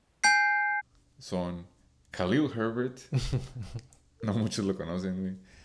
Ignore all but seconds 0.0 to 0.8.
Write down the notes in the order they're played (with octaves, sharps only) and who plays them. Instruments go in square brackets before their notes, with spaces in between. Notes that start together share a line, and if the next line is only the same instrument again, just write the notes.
[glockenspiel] G#5 G6 C7